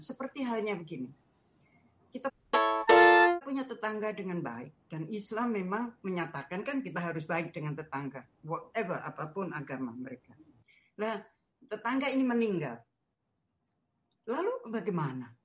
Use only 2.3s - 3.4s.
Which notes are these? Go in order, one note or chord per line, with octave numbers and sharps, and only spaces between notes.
E4 A4 C#5
F4 A4 A#4 D5 A5